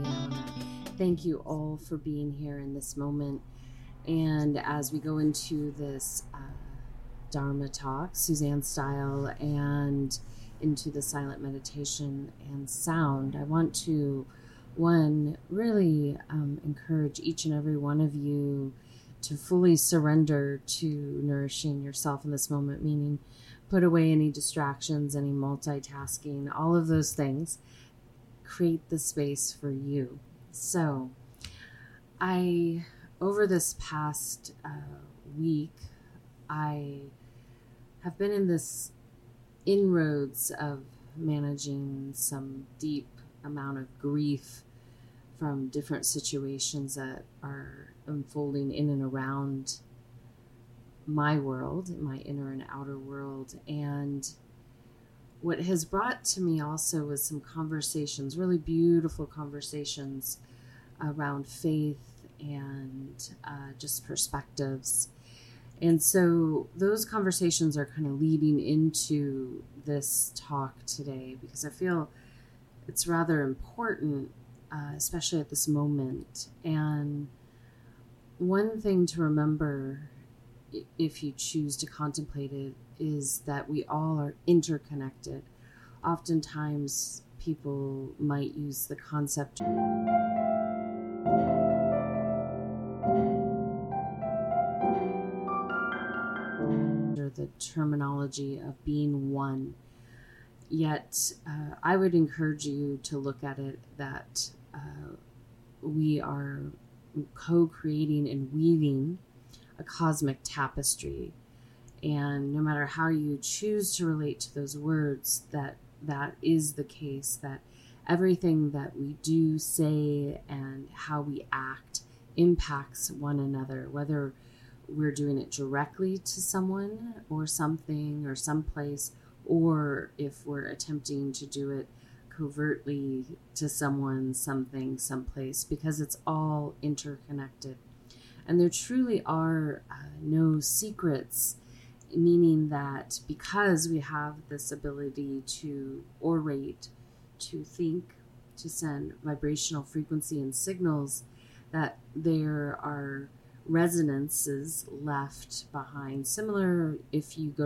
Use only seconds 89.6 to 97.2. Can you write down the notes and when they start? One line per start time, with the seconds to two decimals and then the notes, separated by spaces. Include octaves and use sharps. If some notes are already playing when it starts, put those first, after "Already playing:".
Already playing: A1 G2 F3 A3 F5
89.77 G5
90.07 F5
90.36 E5
91.25 F1 E2 C3 F5
91.47 E5
91.70 E5
91.92 D5
92.14 E5
93.03 E1 D2 C3 G3 F5
93.91 G5
94.21 E5
94.51 F5
94.80 B1 B2 G3 B3 G5
95.47 D6
95.70 F6
95.92 G6
96.14 F6
96.36 G6
96.58 E2 D3 A3